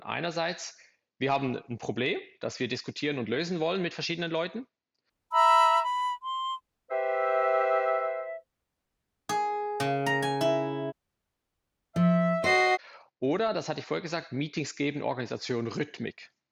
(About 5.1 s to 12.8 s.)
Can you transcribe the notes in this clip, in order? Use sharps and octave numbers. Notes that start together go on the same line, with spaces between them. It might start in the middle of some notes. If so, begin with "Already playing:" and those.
E5 A#5 B5 E6
B5
C6
G4 B4 C5 E5
G#4
C#3
A#5
G#5
E4
F3 E5
F#4 C5 D#5 C7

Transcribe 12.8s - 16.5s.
Oder, das hatte ich vorher gesagt, Meetings geben Organisation Rhythmik.